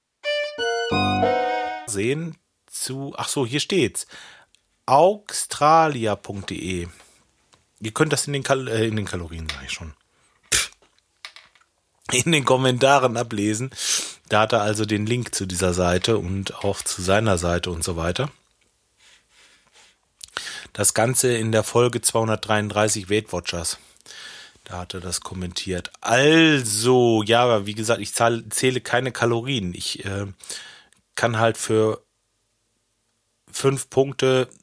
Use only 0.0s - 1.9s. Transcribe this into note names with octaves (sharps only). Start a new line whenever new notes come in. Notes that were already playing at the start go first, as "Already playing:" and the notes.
D5
A#4 F5 F#6
G1 F#5 C6 D#6
D#4 B4 C5 E5